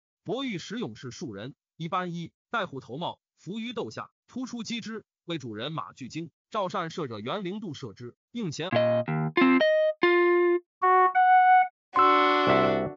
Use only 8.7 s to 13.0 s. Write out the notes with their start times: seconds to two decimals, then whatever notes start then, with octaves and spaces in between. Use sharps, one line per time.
8.72 A#2 D#5
9.08 D#2
9.37 C4 F4
9.61 D#5
10.03 F4
10.82 F#4
11.15 F#5
11.96 D4 F#4 C6 E6
12.47 C2 E5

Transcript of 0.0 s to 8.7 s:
伯玉使勇士数人，一班衣，戴虎头帽，伏于斗下，突出击之。为主人马巨精，赵善射者袁灵度射之，应弦